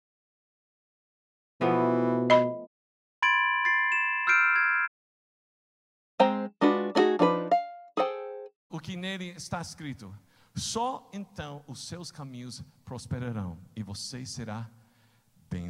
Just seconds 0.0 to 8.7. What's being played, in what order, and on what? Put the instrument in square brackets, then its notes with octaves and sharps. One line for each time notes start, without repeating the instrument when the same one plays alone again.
[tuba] B2 [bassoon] E3 [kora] F3 A3 B3
[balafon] D#5 B5
[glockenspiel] B5 C6 G#6 A6 D7 F#7
A6 C7
E7
E6 F6 G6 C7 D7
G#6
[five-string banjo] G#3 C4 C5 G5 A#5
G#3 D4 F4 F#4 B4
A3 D4 D#4 F#4 G#4
F3 D4 D#4 G#4 B4
F5
G#4 A4 C5 G5